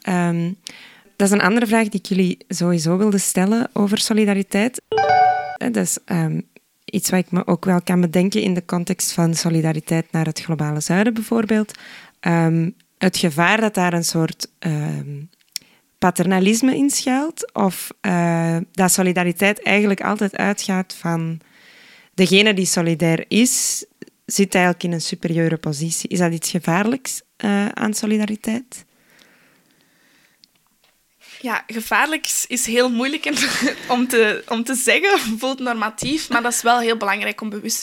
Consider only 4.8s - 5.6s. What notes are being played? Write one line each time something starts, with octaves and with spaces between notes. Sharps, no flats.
A4
G5
D5
F#5